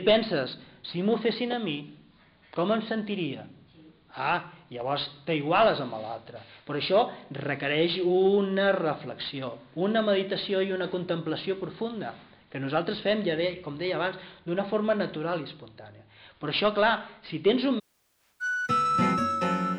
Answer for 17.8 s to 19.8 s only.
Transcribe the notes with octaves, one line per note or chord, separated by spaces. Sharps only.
F#6
D2 C#3 B3 E6
F2 B2 E3 F3 G3
F#1 F4 C#5
F#2 F3